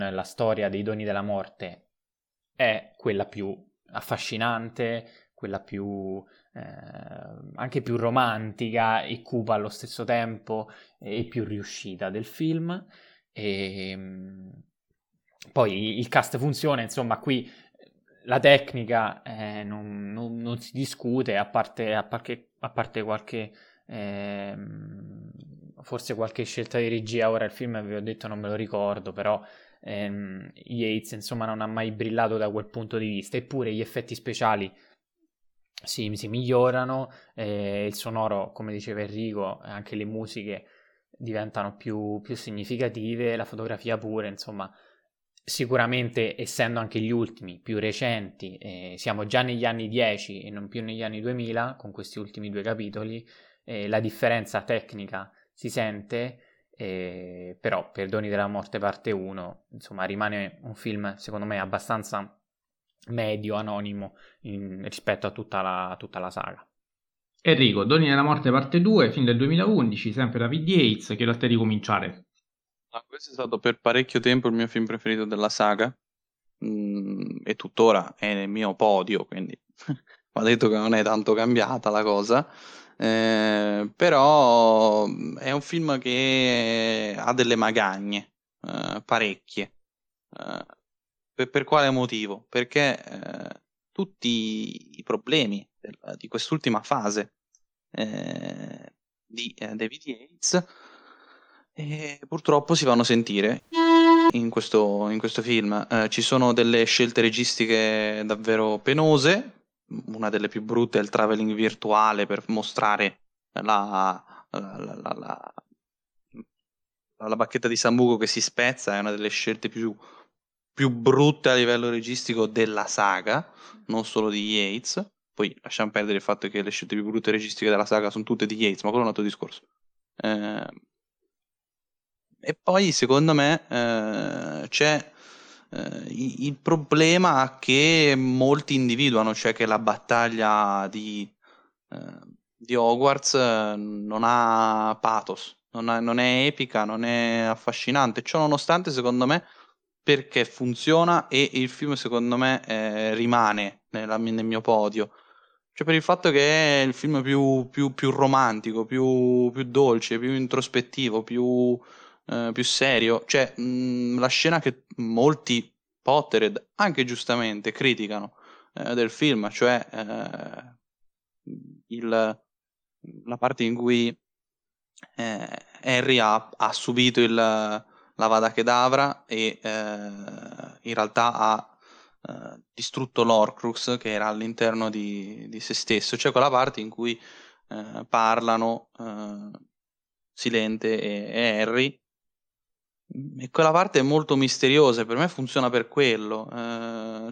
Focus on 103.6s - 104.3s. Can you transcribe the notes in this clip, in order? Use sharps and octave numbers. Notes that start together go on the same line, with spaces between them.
E4